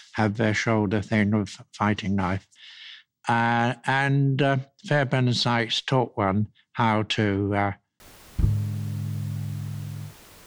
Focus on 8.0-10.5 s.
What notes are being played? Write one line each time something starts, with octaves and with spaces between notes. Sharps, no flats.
G#2 D3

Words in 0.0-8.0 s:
have their shoulder thing of fighting knife. Uh, and uh, and Sykes taught one how to uh,